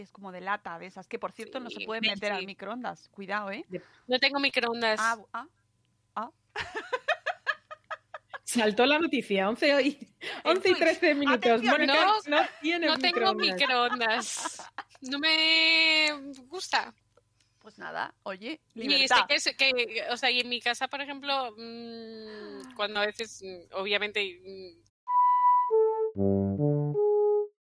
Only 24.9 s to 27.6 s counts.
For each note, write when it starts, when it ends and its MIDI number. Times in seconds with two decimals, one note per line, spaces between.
25.09 25.65 83
25.71 26.03 69
26.16 26.52 43
26.58 26.92 50
26.94 27.41 68